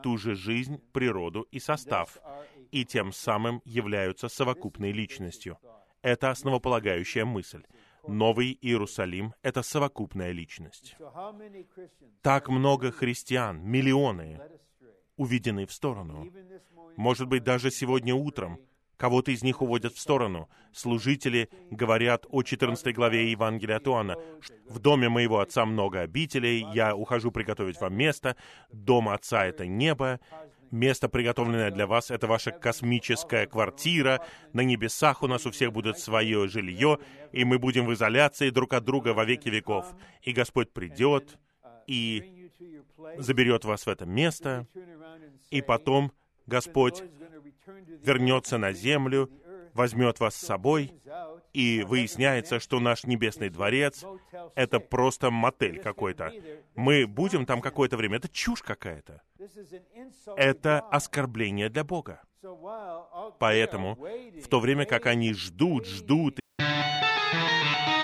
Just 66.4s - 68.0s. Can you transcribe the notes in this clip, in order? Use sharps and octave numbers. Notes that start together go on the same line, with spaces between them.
D3
F#5
A4
G#4
E3
A#4
D3
F#5
D#4